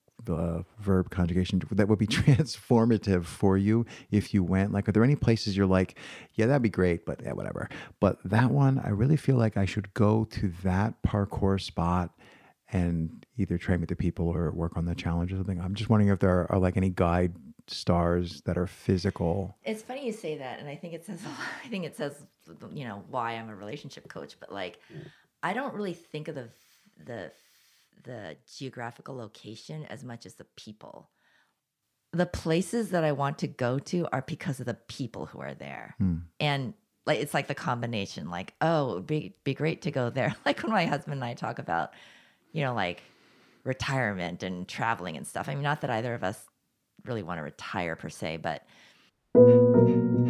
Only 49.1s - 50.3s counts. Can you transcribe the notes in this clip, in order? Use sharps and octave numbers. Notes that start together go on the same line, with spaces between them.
A#2 A#3 B3 B4
B2 F#3 A#3 A#4
B2